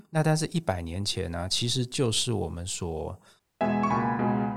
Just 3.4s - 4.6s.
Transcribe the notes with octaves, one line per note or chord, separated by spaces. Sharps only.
E2 B2 G#3 B3 E5 G#5
C#6
C#2 B2 A#3 G#5 B5
C#2 B2 G#3 B3